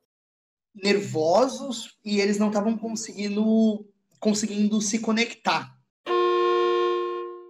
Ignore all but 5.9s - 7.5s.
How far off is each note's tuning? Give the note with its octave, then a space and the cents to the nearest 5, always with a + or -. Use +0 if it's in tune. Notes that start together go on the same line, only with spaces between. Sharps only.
F4 +30 A#4 +0